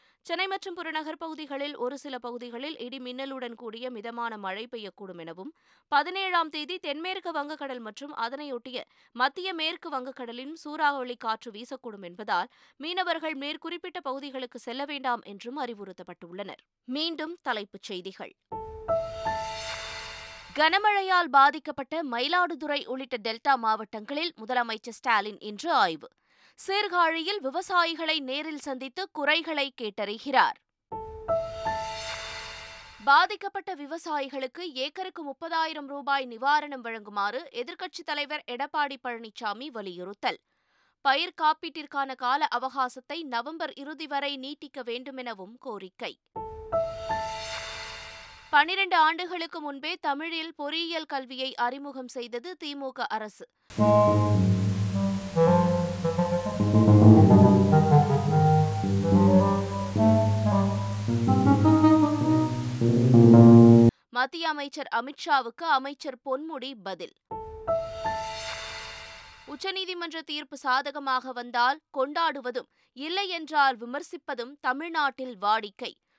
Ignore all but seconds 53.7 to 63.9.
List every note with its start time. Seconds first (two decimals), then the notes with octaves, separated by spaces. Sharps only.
53.78 A2 G#3
54.08 G#2
54.35 F#2
54.91 G3
55.36 E3
55.47 G2 F3
56.04 E3
56.18 F3
56.31 F3
56.45 G#3
56.59 G#2 G#3
56.74 A2 G#3
56.88 G#2 G#3
57.01 A2 E3
57.16 G2 D#3
57.24 F#2
57.30 G2 B2
57.44 B2
57.72 D#3
57.91 D3
58.09 C#3
58.28 G#2 D#3
58.84 G2
59.02 E3
59.12 G2 F3
59.27 F#3
59.40 G3
59.96 G#2 A3
60.45 G#3
60.52 G3
61.08 A#2 A#3
61.27 G2 C4
61.46 G#2 C#4
61.64 A2 D#4
61.83 D#4
62.02 D4
62.21 B2 D#4
62.81 A#2
62.89 B2
62.95 C3
63.14 A#2
63.24 A2
63.33 A#2